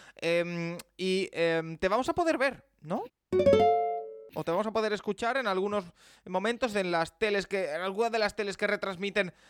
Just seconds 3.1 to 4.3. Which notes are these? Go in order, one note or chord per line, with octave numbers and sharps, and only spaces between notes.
F#4
D5
C#5
A4
F5